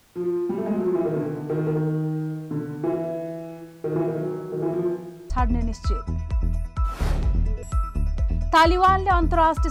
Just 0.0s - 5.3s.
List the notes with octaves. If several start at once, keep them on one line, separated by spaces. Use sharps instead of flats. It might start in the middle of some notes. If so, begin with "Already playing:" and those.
F3
G3
A3
G#3
F#3
F3
E3
D#3
D3
D#3
D#3
D3
E3
D#3
E3
D#3
F#3
D#3
E3
F3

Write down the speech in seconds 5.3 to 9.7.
छाड्ने निश्चित। तालिबानले अन्तर्राष्ट्रिय